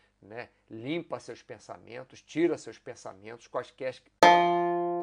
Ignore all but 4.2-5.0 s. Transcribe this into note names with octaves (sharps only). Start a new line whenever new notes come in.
F3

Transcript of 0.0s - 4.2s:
né? Limpa seus pensamentos, tira seus pensamentos, quaisquer,